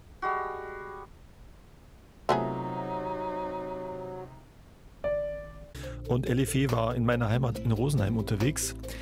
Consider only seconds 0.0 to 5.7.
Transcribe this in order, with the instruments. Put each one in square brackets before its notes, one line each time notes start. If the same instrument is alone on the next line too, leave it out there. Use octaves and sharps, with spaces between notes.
[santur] G3 G#3 F#4
[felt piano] C3 F4 E5 [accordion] F#3 [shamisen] A3 B3 G#4 [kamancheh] D#4
[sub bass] G#1 [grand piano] D5